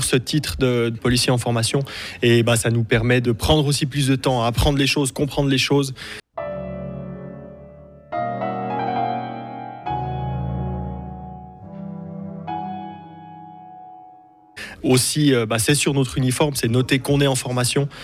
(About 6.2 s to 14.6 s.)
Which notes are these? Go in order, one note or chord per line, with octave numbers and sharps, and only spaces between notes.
D2 C#3 F#3 D5 E5
B2 G3 A#3 C#4 D#5 F5
E5 F#5
G#5
G5
F#5
F5 G5
D2 C3 D#3 F#3 F#5 G#5
G2 E3 G3
F#5 G#5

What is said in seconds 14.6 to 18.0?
Aussi, euh, bah, c'est sur notre uniforme, c'est noté qu'on est en formation.